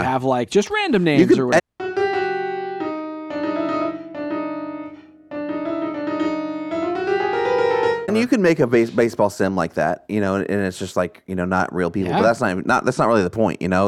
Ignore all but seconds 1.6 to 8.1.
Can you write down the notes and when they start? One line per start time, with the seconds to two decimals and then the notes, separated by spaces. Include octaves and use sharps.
1.80 F#4
1.97 G4
2.13 F#4
2.80 D#4
3.30 D4
3.43 D#4
3.56 E4
3.69 D#4
3.81 E4
4.15 D4
4.30 D#4
5.31 D4
5.49 D#4
5.65 E4
5.82 D#4
5.94 D4
6.07 D#4
6.20 D#4
6.71 E4
6.82 F4
6.95 F#4
7.07 G4
7.20 G#4
7.33 A#4
7.45 B4
7.58 A#4
7.70 A4
7.83 A#4